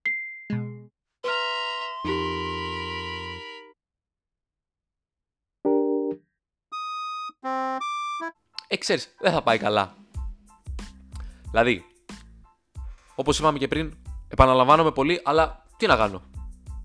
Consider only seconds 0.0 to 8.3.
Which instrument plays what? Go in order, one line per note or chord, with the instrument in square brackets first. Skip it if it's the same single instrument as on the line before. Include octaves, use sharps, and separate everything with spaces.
[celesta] C7
[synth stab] B2 G#3
[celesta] B4 F6 [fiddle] E5 A#5 [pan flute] C6
[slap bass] F2 [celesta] D#4 G4 [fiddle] A#4 B5
[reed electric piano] D4 G4 A#4
[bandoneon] D#6
C4
D6
E4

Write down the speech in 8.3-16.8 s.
ε, ξέρεις, δεν θα πάει καλά. Δηλαδή, όπως είπαμε και πριν, επαναλαμβάνομαι πολύ, αλλά τι να κάνω.